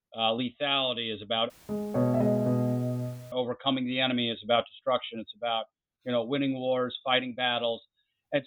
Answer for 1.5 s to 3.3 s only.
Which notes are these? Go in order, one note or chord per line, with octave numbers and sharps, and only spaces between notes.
G#3
B2 C#5
E5
G#3 D#5
B2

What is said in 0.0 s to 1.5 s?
uh, lethality, is about